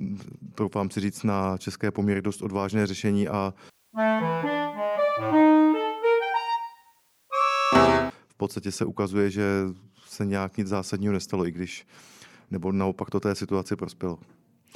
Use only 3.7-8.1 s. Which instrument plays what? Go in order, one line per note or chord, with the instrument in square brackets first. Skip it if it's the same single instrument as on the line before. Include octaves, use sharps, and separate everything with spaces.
[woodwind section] A3
E3
D4
G#3
D5
A2
D#4
A4
A#4
G5
A#5
[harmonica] C#5 D6 E6
[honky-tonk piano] E2 C3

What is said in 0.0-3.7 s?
doufám si říct, na české poměry dost odvážné řešení a